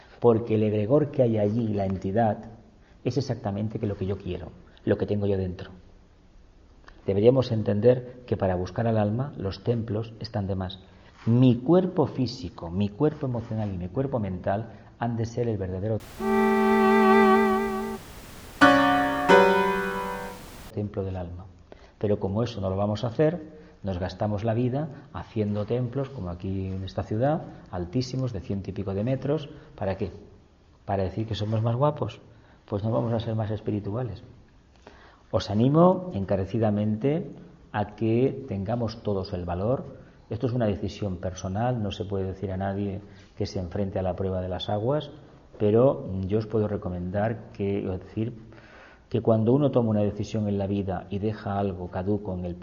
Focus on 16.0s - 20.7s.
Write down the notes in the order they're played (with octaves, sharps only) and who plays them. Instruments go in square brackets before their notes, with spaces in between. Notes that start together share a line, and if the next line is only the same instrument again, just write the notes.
[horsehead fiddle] A3 G4
[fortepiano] C2 C#4 D5 F#6
F#3 G3 B4